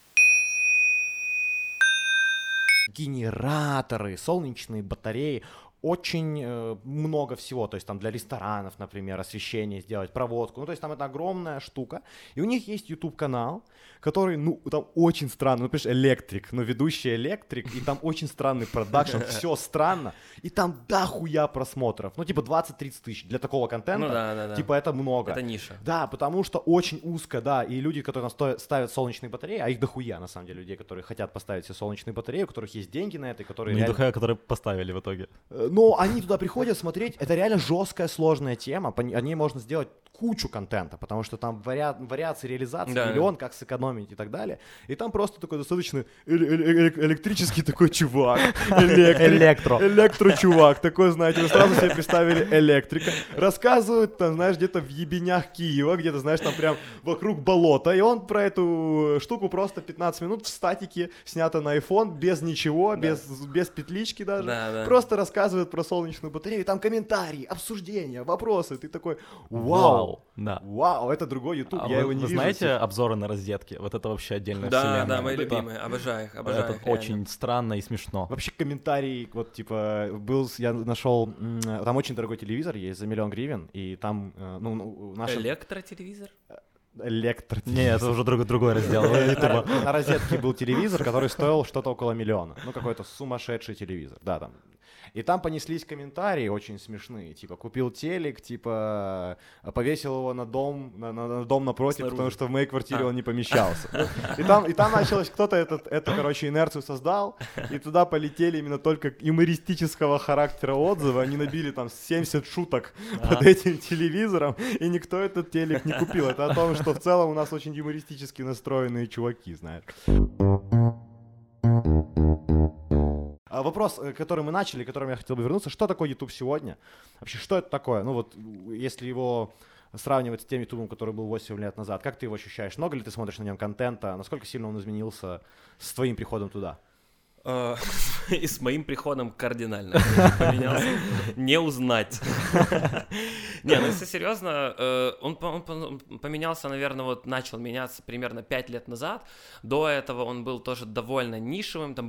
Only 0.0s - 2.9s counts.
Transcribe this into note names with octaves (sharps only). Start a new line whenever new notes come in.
D#7
G6
C#7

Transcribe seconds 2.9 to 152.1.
генераторы, солнечные батареи. Очень э, много всего, то есть там для ресторанов, например, освещение сделать, проводку. Ну, то есть там это огромная штука. И у них есть YouTube канал, который, ну, там очень странно, ну, понимаешь, электрик, но ведущий электрик, и там очень странный продакшн, все странно, и там дохуя просмотров, ну, типа 20-30 тысяч для такого контента, Ну да, да, да. типа это много. Это ниша. Да, потому что очень узко, да, и люди, которые ставят солнечные батареи, а их дохуя, на самом деле, людей, которые хотят поставить себе солнечные батареи, у которых есть деньги на это, и которые Ну, реально- недухая, которые поставили в итоге. Но они туда приходят смотреть, это реально жесткая, сложная тема, о ней можно сделать кучу контента, потому что там вариа- вариации реализации, Да. миллион, как сэкономить и так далее. И там просто такой достаточно эле- эле- эле- электрический такой чувак. Электрик. Электро. Электро-чувак. Такой, знаете, вы сразу себе представили электрика. Рассказывают, там, знаешь, где-то в ебенях Киева, где-то, знаешь, там прям вокруг болота. И он про эту штуку просто 15 минут в статике снято на iPhone, без ничего, без, без петлички даже. Да, да. Просто рассказывает про солнечную батарею. и Там комментарии, обсуждения, вопросы. Ты такой, вау. Да. Вау, это другой YouTube, А я вы, его не вы вижу. знаете обзоры на розетки? Вот это вообще отдельная Да, вселенная. да, мои Это- любимые. Обожаю их, обожаю Это их, реально. очень странно и смешно. Вообще комментарий, вот типа, был, я нашел, там очень дорогой телевизор есть за миллион гривен, и там, э, ну, ну наш Электротелевизор? электро Не, это уже друг- другой раздел на, Ютуба. на розетке был телевизор, который стоил что-то около миллиона. Ну, какой-то сумасшедший телевизор, да, там. И там понеслись комментарии очень смешные, типа, купил телек, типа, повесил его на дом, на, на- на дом напротив, Снаружи. потому что в моей квартире А. он не помещался. И там, и там началось, кто-то этот, эту, короче, инерцию создал, и туда полетели именно только юмористического характера отзывы, они набили там 70 шуток под этим телевизором, и никто этот телек не купил. Это о том, что в целом у нас очень юмористически настроенные чуваки, знаешь. А вопрос, э, который мы начали, к которому я хотел бы вернуться, что такое YouTube сегодня? Вообще, что это такое? Ну вот, если его сравнивать с тем YouTube, который был 8 лет назад, как ты его ощущаешь? Много ли ты смотришь на нем контента? Насколько сильно он изменился с твоим приходом туда? Э, И с моим приходом кардинально поменялся. Не узнать. Не, ну если серьезно, э, он по- он по- он поменялся, наверное, вот начал меняться примерно 5 лет назад. До этого он был тоже довольно нишевым. Там